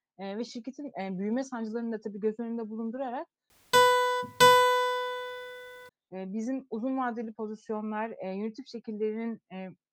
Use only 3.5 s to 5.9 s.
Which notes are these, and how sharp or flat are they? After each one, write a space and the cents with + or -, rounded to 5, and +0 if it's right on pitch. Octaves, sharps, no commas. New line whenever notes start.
B4 +10
B4 +15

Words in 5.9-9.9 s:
eee, bizim uzun vadeli pozisyonlar, eee, yönetim şekillerinin, eee,